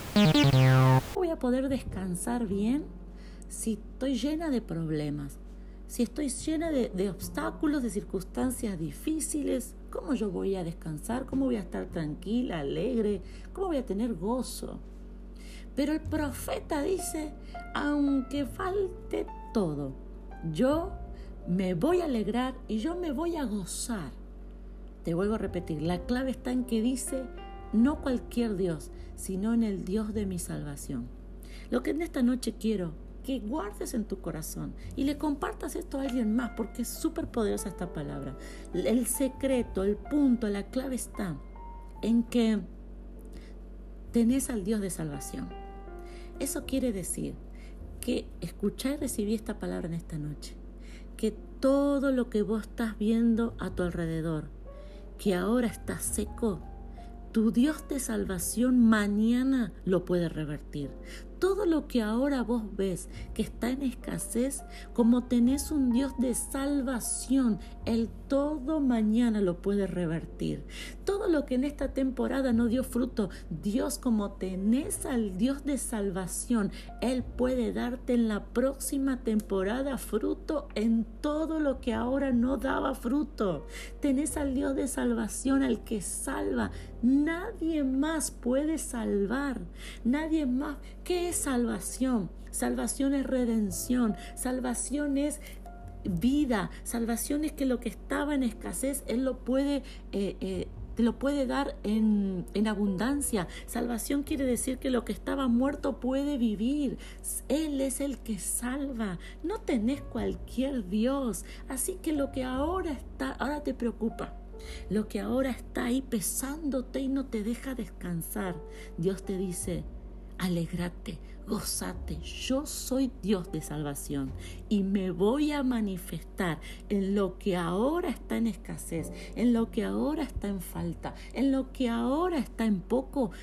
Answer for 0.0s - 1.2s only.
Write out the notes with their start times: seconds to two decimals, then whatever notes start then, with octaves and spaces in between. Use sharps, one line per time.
0.16 G#3
0.25 D#3
0.34 D4
0.44 C#3
0.53 C3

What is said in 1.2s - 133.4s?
voy a poder descansar bien si estoy llena de problemas? Si estoy llena de, de obstáculos, de circunstancias difíciles, ¿cómo yo voy a descansar? ¿Cómo voy a estar tranquila, alegre? ¿Cómo voy a tener gozo? Pero el profeta dice, aunque falte todo, yo me voy a alegrar y yo me voy a gozar. Te vuelvo a repetir, la clave está en que dice, no cualquier Dios, sino en el Dios de mi salvación. Lo que en esta noche quiero que guardes en tu corazón y le compartas esto a alguien más, porque es súper poderosa esta palabra. El secreto, el punto, la clave está en que tenés al Dios de salvación. Eso quiere decir que escuchar y recibí esta palabra en esta noche que todo lo que vos estás viendo a tu alrededor, que ahora está seco, tu Dios de salvación mañana lo puede revertir. Todo lo que ahora vos ves que está en escasez, como tenés un Dios de salvación, el todo mañana lo puede revertir. Todo lo que en esta temporada no dio fruto, Dios como tenés al Dios de salvación, Él puede darte en la próxima temporada fruto en todo lo que ahora no daba fruto. Tenés al Dios de salvación, al que salva. Nadie más puede salvar. Nadie más. ¿Qué salvación. Salvación es redención. Salvación es vida. Salvación es que lo que estaba en escasez, Él lo puede... Eh, eh, te lo puede dar en, en, abundancia. Salvación quiere decir que lo que estaba muerto puede vivir. Él es el que salva. No tenés cualquier Dios. Así que lo que ahora está, ahora te preocupa. Lo que ahora está ahí pesándote y no te deja descansar. Dios te dice, Alegrate, gozate, yo soy Dios de salvación y me voy a manifestar en lo que ahora está en escasez, en lo que ahora está en falta, en lo que ahora está en poco,